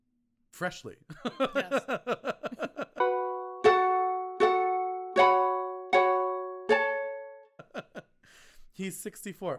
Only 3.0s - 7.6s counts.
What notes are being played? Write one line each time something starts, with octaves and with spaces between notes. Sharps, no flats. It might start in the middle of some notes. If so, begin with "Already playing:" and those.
Already playing: F#4 B4 F#5 B5
F#4 A4 F#5
F#4 A4 F#5
F#4 C#5 F#5 B5
F#4 C#5 F#5 B5
A4 C#5 A5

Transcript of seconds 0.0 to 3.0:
Freshly. Yes.